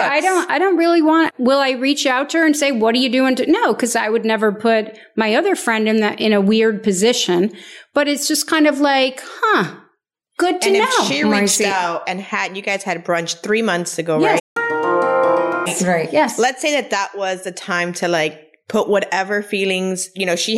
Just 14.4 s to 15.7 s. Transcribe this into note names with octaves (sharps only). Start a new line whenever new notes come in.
A#4
D#3
F3
C4
E3
D#5
F4